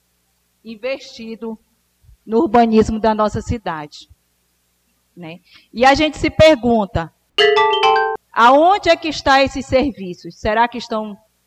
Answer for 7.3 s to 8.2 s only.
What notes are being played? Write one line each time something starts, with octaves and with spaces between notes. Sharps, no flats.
G#4 A4 F5 G#6 A6 B6
A5 D6 B6
G4 G7
A4 G5 A5 C6
G6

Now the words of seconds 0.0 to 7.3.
investido no urbanismo da nossa cidade. Né? E a gente se pergunta,